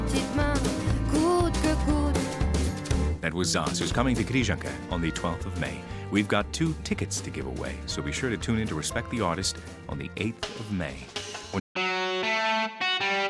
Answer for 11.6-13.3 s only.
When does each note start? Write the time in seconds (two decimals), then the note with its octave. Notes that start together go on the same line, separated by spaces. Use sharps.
11.77 F#3
12.23 A3
12.81 F#4
13.00 G3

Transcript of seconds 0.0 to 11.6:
petites mains, coûte que coûte. That was Zaz, who's coming to Križanka on the 12th of May. We've got two tickets to give away, so be sure to tune in to Respect the Artist on the 8th of May. We're